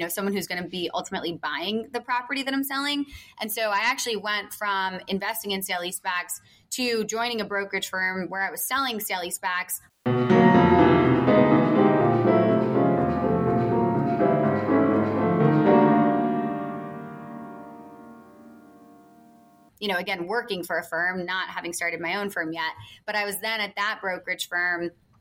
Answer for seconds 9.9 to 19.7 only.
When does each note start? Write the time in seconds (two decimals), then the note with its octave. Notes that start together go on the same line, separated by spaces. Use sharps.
10.06 B2
10.30 F#3 A#3
10.54 F2
10.79 C3 E3
11.03 B2
11.27 G#3 B3 D#4
11.51 E3
11.75 G#3 C4 D#4 G4
12.00 A#2
12.25 F#3 A3 C4 E4
12.49 C3
12.73 F3 G#3 C#4 F4
12.97 E2
13.21 C3 F3 A3
13.46 A#2
13.70 F#3 A#3
13.95 C#3
14.19 E3 G3 C4 E4
14.43 G#2
14.68 E3 A3 C#4 E4
14.91 G#2
15.16 F3 A3 C4
15.40 D#3
15.65 G3 A#3 D4 F#4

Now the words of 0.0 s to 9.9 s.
know someone who's going to be ultimately buying the property that I'm selling. And so I actually went from investing in sale leasebacks to joining a brokerage firm where I was selling sale leasebacks.